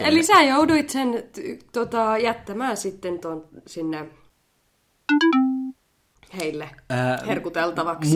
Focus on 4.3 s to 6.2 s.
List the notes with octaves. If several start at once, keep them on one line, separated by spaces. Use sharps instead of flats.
D4
E4
C4